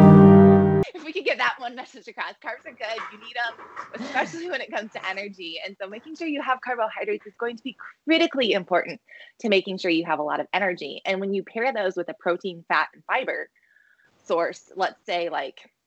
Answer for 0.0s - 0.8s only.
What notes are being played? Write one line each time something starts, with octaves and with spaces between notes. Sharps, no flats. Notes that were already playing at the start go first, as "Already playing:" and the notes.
Already playing: G2 D#3 G3 D#4 G4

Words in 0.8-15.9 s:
If we could get that one message across, carbs are good. You need them, especially when it comes to energy. And so making sure you have carbohydrates is going to be critically important to making sure you have a lot of energy. And when you pair those with a protein, fat, and fiber source, let's say like